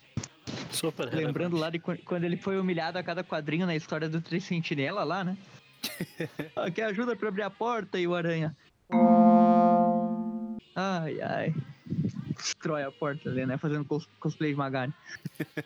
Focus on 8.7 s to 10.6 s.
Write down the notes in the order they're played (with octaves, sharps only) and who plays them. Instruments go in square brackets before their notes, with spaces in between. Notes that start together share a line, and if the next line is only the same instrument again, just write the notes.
[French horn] F3 [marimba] A3 A#3